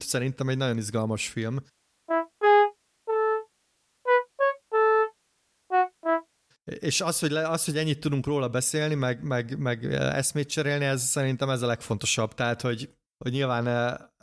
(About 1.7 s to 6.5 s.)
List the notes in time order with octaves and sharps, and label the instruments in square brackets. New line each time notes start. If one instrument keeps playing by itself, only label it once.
[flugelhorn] E4
G#4
A4
B4
C#5
A4
F#4
E4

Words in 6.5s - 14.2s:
És az, hogy, le, az, hogy ennyit tudunk róla beszélni, meg, meg, meg eszmét cserélni, ez szerintem ez a legfontosabb. Tehát, hogy, hogy nyilván